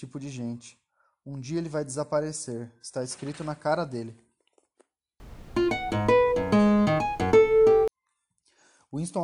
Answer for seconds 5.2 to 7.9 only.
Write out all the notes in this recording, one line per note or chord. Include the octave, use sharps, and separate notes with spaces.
F4
F#5
G#2
B4
F#2
G#3
D#3
G#5
F#2
A4
G4